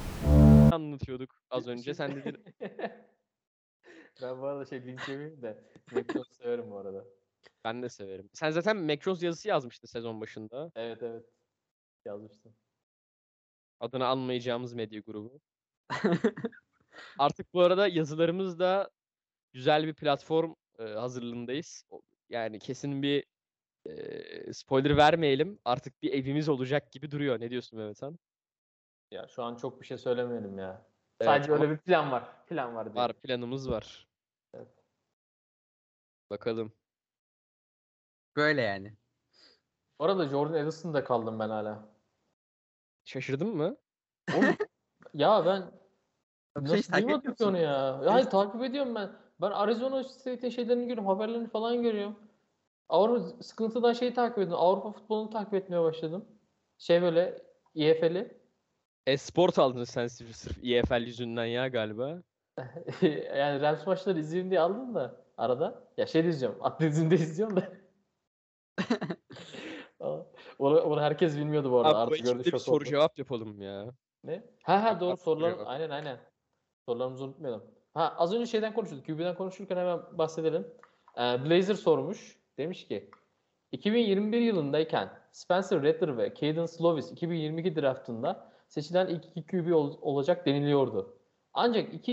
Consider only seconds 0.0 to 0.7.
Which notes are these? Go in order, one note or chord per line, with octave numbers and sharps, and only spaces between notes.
D2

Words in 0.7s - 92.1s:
anlatıyorduk az önce. Sen dedin ben bu arada şey linç yemeyeyim de Mac Jones'u severim bu arada. ben de severim. Sen zaten Mac Jones yazısı yazmıştın sezon başında. Evet evet. Yazmıştım. Adını anmayacağımız medya grubu. Artık bu arada yazılarımız da güzel bir platform e, hazırlığındayız. Yani kesin bir e, spoiler vermeyelim. Artık bir evimiz olacak gibi duruyor. Ne diyorsun Mehmet Han? Ya şu an çok bir şey söylemeyelim ya. Evet, Sadece öyle bir plan var. Plan var. Var diyelim. planımız var. Evet. Bakalım. Böyle yani. Bu arada Jordan Edison'da kaldım ben hala. Şaşırdın mı? Ya ben nasıl ki etmiyor onu ya? Ya hayır takip ediyorum ben. Ben Arizona State'in şeylerini görüyorum. Haberlerini falan görüyorum. Avrupa sıkıntıdan şeyi takip ediyorum. Avrupa futbolunu takip etmeye başladım. Şey böyle EFL'i. Esport aldın sen sırf, sırf EFL yüzünden ya galiba. yani Rams maçları izleyeyim diye aldım da arada. Ya şey izliyorum. Atletizmde izliyorum da. onu, onu herkes bilmiyordu bu arada. Abi Artık bir soru oldu. cevap yapalım ya. Ne? Ha ha doğru sorular. Aynen aynen. Sorularımızı unutmayalım. Ha az önce şeyden konuşuyorduk. QB'den konuşurken hemen bahsedelim. Ee, Blazer sormuş. Demiş ki 2021 yılındayken Spencer Rattler ve Caden Slovis 2022 draftında seçilen ilk iki QB ol- olacak deniliyordu. Ancak iki